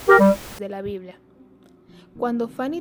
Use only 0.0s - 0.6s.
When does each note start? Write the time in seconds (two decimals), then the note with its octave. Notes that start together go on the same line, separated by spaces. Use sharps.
0.08 G4 A#4
0.19 G3